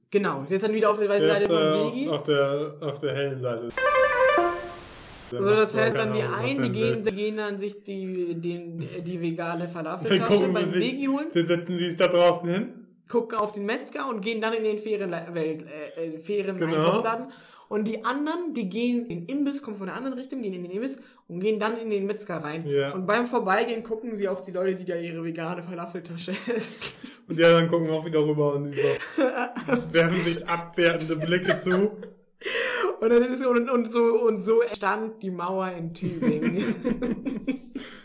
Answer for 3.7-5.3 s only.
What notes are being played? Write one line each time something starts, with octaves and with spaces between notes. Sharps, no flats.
C5
D5
C5
D5
B4
C5
D5
F4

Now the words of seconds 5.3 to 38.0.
Der So, das heißt dann die einen, die gehen, die gehen dann sich die, den, die vegane Falafeltasche beim Vegi holen, dann setzen sie sich da draußen hin. gucken auf den Metzger und gehen dann in den fairen, Welt, äh, äh, fairen Genau. Einkaufsladen. Und die anderen, die gehen in den Imbiss, kommen von der anderen Richtung, gehen in den Imbiss und gehen dann in den Metzger rein. Ja. Und beim Vorbeigehen gucken sie auf die Leute, die da ihre vegane Falafeltasche essen. Und die anderen gucken auch wieder rüber und so werfen sich abwertende Blicke zu. Und dann ist und, und so und so entstand die Mauer in Tübingen.